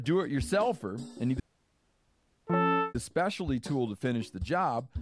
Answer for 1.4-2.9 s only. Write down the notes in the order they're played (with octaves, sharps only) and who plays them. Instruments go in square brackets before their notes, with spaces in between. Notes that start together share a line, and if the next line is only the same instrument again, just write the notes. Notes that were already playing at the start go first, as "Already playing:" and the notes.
[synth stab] F3 C#4 [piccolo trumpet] A4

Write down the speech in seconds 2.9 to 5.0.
a specialty tool to finish the job,